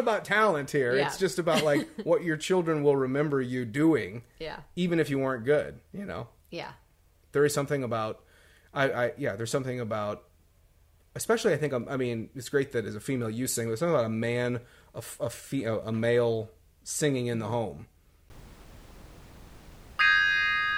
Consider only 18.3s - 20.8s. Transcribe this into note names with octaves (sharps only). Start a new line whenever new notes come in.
D#6 G6 G#6 A#6 C7 D#7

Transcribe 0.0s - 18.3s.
about talent here. Yeah. It's just about like what your children will remember you doing, yeah. even if you weren't good. You know, Yeah. there is something about, I, I yeah, there's something about, especially I think um, I mean it's great that as a female you sing. There's something about a man, a a, fe- a male singing in the home,